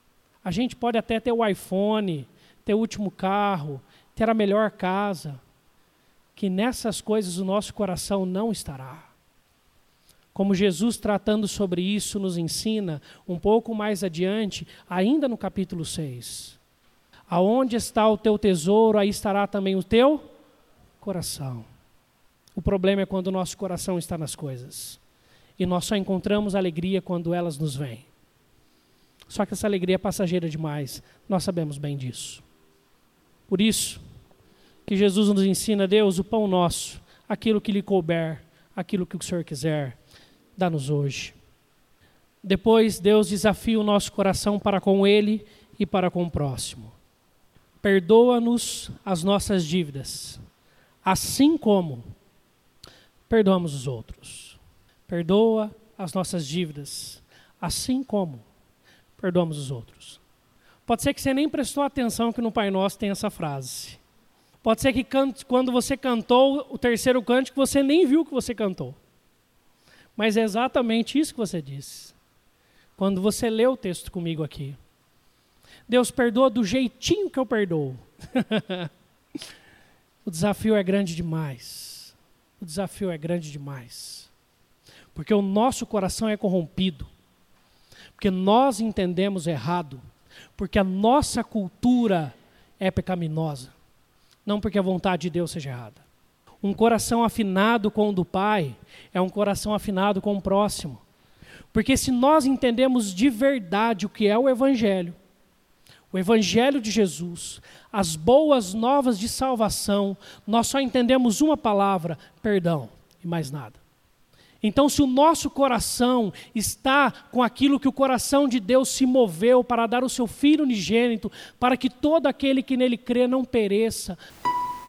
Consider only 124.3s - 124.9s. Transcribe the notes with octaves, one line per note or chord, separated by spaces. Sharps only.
B5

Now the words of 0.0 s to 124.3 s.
a gente pode até ter o iPhone, ter o último carro, ter a melhor casa, que nessas coisas o nosso coração não estará. Como Jesus tratando sobre isso nos ensina um pouco mais adiante, ainda no capítulo 6. Aonde está o teu tesouro, aí estará também o teu coração. O problema é quando o nosso coração está nas coisas. E nós só encontramos alegria quando elas nos vêm. Só que essa alegria é passageira demais. Nós sabemos bem disso. Por isso que Jesus nos ensina, Deus, o pão nosso, aquilo que lhe couber, aquilo que o Senhor quiser dá-nos hoje. Depois, Deus desafia o nosso coração para com Ele e para com o próximo. Perdoa-nos as nossas dívidas, assim como perdoamos os outros. Perdoa as nossas dívidas, assim como perdoamos os outros. Pode ser que você nem prestou atenção que no Pai Nosso tem essa frase. Pode ser que quando você cantou o terceiro cântico, você nem viu que você cantou. Mas é exatamente isso que você disse. Quando você lê o texto comigo aqui. Deus perdoa do jeitinho que eu perdoo. o desafio é grande demais. O desafio é grande demais. Porque o nosso coração é corrompido. Porque nós entendemos errado. Porque a nossa cultura é pecaminosa. Não porque a vontade de Deus seja errada. Um coração afinado com o do Pai é um coração afinado com o próximo. Porque se nós entendemos de verdade o que é o Evangelho, o Evangelho de Jesus, as boas novas de salvação, nós só entendemos uma palavra: perdão, e mais nada. Então, se o nosso coração está com aquilo que o coração de Deus se moveu para dar o seu Filho unigênito, para que todo aquele que nele crê não pereça,